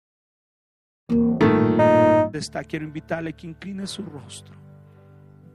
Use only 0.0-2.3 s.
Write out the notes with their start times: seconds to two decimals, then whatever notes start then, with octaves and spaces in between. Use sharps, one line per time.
1.10 D1 E3 A#3
1.41 A1 G2 A#2 D#3 A3
1.79 D#4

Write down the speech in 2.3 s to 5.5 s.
está, quiero invitarle que incline su rostro,